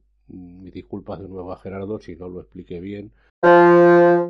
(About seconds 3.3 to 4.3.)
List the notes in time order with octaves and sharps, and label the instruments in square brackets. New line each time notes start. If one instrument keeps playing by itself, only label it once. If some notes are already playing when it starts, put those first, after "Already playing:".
[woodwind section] F3